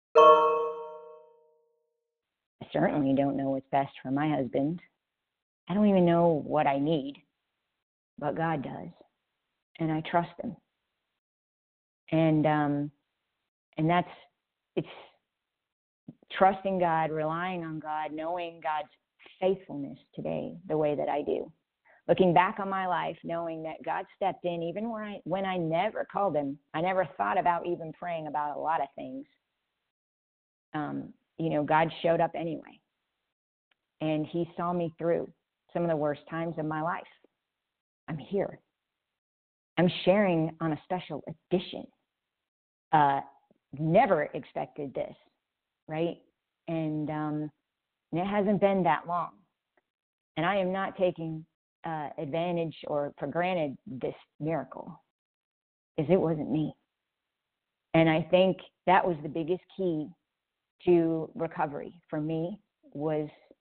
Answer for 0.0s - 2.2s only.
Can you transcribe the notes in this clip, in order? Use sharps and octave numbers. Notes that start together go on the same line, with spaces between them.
A#4 B4 D#5 A#5 C#6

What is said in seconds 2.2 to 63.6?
Certainly don't know what's best for my husband. I don't even know what I need, but God does. And I trust Him and um, and that's it's trusting God, relying on God, knowing God's faithfulness today the way that I do. Looking back on my life, knowing that God stepped in even when I when I never called Him, I never thought about even praying about a lot of things. Um, you know, God showed up anyway, and He saw me through some of the worst times of my life. I'm here. I'm sharing on a special edition. Uh, never expected this, right? And, um, and it hasn't been that long. And I am not taking uh, advantage or for granted this miracle, is it wasn't me. And I think that was the biggest key to recovery for me was